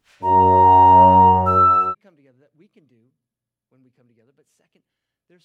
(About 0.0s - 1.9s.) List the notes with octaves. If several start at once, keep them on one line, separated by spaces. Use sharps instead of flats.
F#2 A#5
E6